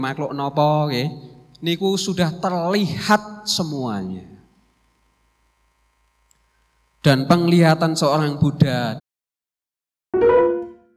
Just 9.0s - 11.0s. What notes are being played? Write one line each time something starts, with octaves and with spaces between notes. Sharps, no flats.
F#4
A#4
B4
F4